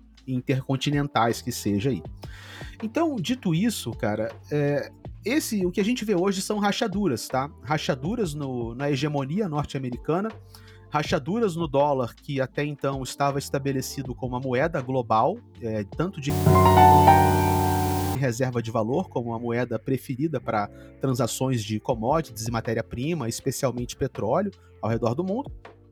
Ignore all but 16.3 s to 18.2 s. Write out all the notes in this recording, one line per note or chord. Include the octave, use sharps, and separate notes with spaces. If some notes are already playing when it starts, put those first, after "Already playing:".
Already playing: F#2 D3
F#2
C6
A#5
F#5 A5
D3
G5 A#5